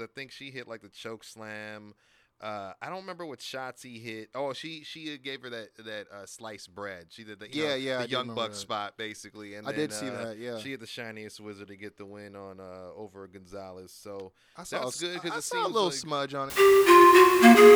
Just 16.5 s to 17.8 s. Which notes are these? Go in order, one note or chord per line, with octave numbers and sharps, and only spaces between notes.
G4
F4
F#4
A#3
G#4